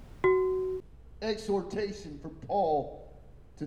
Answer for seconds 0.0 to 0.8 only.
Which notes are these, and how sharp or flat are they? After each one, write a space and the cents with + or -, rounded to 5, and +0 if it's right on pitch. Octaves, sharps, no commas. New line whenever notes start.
F#4 +15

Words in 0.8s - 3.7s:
exhortation from Paul to